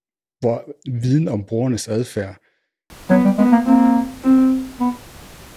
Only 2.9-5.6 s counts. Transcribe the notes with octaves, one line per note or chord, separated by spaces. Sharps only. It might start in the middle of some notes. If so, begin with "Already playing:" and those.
F#3 B3
G3
G#3 B3
A#3
A#3 C4
C4
B3